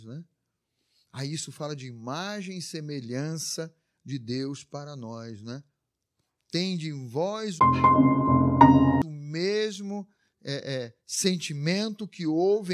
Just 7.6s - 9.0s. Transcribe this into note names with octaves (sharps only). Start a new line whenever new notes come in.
F1 C6
C6
F2 C#3
F1
F2 C#3 A#5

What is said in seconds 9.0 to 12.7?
o mesmo é, é, sentimento que houve